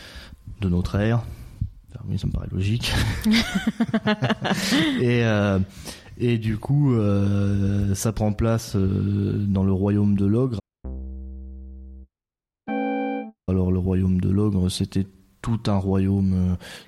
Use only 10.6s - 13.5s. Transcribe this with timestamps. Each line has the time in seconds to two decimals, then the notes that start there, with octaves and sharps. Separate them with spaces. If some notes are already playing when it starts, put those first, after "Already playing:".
10.84 C2
12.68 A3 C#4 B4 G5